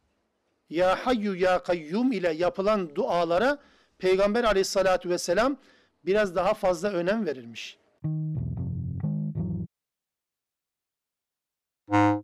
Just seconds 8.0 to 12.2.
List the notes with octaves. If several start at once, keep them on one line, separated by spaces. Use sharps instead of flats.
D#3
E1 B1 E2
G1 F2 C3
D#3 G#3
G#1 E2 E3 F#3
G#2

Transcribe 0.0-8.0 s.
ya hayyu ya kayyum ile yapılan dualara Peygamber aleyhissalatu vesselam biraz daha fazla önem verilmiş.